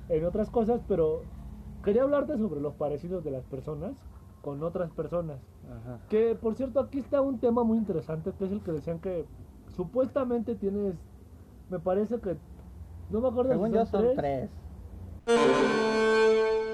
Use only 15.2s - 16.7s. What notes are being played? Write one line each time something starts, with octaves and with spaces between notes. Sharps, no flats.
A#3
D3
C3
D3
A3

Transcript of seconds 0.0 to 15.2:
en otras cosas, pero quería hablarte sobre los parecidos de las personas con otras personas. Ajá. Que, por cierto, aquí está un tema muy interesante, que es el que decían que supuestamente tienes, me parece que, no me acuerdo Según si yo son tres.